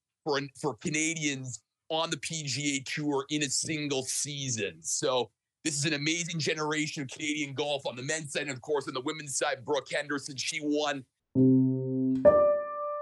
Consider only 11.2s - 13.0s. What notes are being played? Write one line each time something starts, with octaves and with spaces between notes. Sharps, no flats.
C3
D5